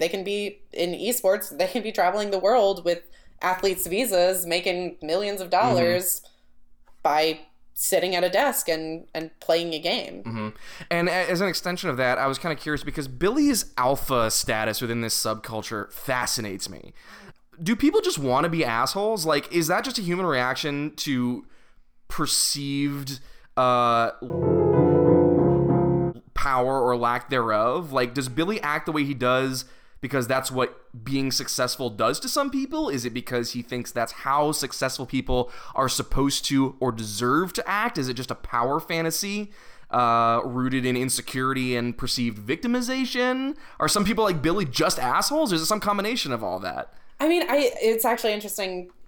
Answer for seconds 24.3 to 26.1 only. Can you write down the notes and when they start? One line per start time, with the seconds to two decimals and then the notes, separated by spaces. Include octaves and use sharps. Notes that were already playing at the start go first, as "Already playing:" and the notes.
Already playing: F#2 C#3 F3 B4
24.42 F#2 C#3 F3 A4
24.58 G#4
24.73 F#2 D3 F3 B4
24.84 A4
24.95 B4
25.05 F#2 D3 F3 B4
25.37 C#2 C#3 F3
25.69 C#2 C#3 F3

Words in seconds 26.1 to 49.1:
power or lack thereof? Like, does Billy act the way he does because that's what being successful does to some people? Is it because he thinks that's how successful people are supposed to or deserve to act? Is it just a power fantasy? uh, rooted in insecurity and perceived victimization? Are some people like Billy just assholes? Or is it some combination of all that? I mean, I it's actually interesting.